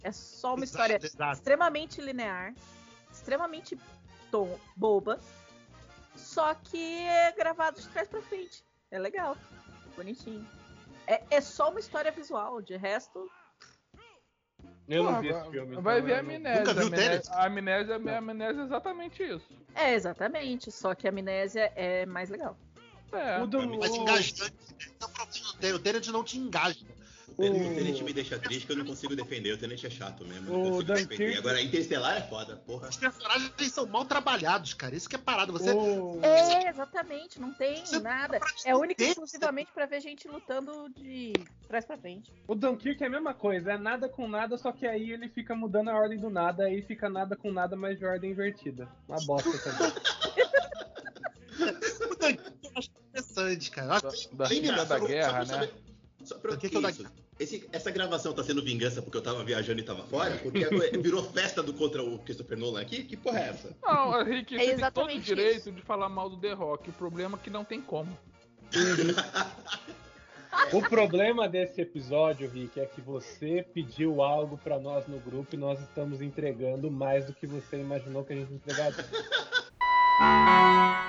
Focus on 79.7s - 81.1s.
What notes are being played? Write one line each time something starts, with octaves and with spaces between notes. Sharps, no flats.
B5
D2
F#3 F#5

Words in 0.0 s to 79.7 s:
É só uma história Exato, exato. extremamente linear, extremamente tom boba, só que é gravado de trás para frente. É legal, bonitinho. É, é só uma história visual, de resto. Eu não vi esse filme. Vai então ver a amnésia. Nunca viu amnésia, a amnésia, a amnésia é exatamente isso. É, exatamente. Só que a amnésia é mais legal. É. O do... Mais engajante. O Tenet não te engaja. O Tenet me deixa triste que eu não consigo defender. O Tenet é chato mesmo. Não consigo defender. Agora, Interestelar é foda, porra. Os personagens são mal trabalhados, cara. Isso que é parado. Você. É, exatamente. Não tem você nada. É único exclusivamente pra ver gente lutando de trás pra frente. O Dunkirk é a mesma coisa. É nada com nada, só que aí ele fica mudando a ordem do nada. Aí fica nada com nada, mas de ordem invertida. Uma bosta também. o Dunkirk eu acho interessante, cara. Da, da, da guerra, né? Só pra que, que isso? Esse, essa gravação tá sendo vingança porque eu tava viajando e tava fora? Porque virou festa do contra o Christopher Nolan aqui? Que porra é essa? Não, a Rick é tem todo o direito isso. de falar mal do The Rock. O problema é que não tem como. o problema desse episódio, Rick, é que você pediu algo para nós no grupo e nós estamos entregando mais do que você imaginou que a gente entregaria.